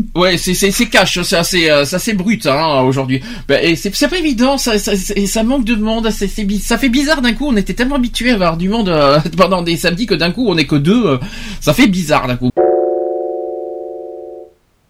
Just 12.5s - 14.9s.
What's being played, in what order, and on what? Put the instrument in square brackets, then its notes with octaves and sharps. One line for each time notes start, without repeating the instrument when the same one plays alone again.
[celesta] F4 F#4 A4 C5 D5 F#5